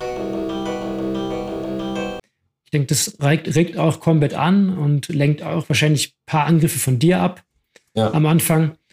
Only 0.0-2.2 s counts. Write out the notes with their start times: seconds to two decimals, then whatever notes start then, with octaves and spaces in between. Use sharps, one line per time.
0.01 B2 F#4
0.16 C2
0.33 C2
0.49 G3
0.66 B2 B4
0.82 C2
0.99 C2
1.15 G3
1.31 B2
1.48 C2
1.64 C2
1.79 G3
1.96 B2 C5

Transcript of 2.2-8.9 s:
Ich denke, das regt, regt auch Combat an und lenkt auch wahrscheinlich ein paar Angriffe von dir ab Ja. am Anfang,